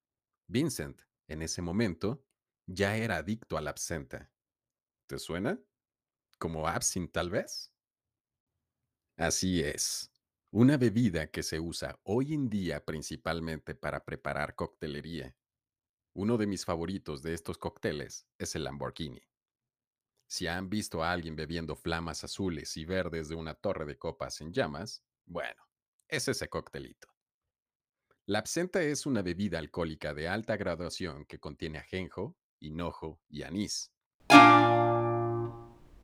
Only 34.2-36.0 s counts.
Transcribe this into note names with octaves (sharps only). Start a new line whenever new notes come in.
A#2 D4 F5 G#5